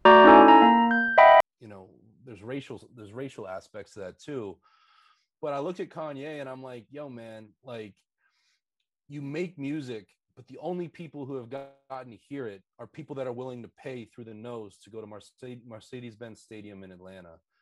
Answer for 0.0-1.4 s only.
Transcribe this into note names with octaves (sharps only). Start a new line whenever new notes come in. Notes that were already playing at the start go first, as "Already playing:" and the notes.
A3 F#4 D5 A#5 D6 G6
C#4 D#4 E4 A4 G#5
A#5
A#3
G6
D#5 E5 F#5 G5 B5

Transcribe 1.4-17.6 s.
you know there's racial there's racial aspects to that too. But i looked at kanye and i'm like yo man like you make music but the only people who have gotten to hear it are people that are willing to pay through the nose to go to mercedes-benz stadium in atlanta